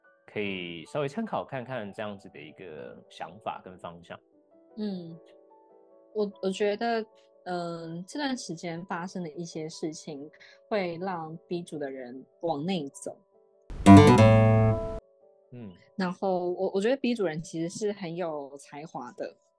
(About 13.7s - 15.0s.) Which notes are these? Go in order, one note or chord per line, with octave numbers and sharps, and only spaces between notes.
G2
D3
B2
A2